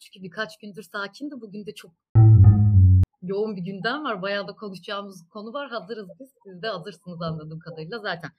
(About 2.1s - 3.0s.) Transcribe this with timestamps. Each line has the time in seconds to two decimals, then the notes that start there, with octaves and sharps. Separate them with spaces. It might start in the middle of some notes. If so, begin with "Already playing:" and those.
2.15 A2
2.36 F#2
2.44 G#2
2.74 F#2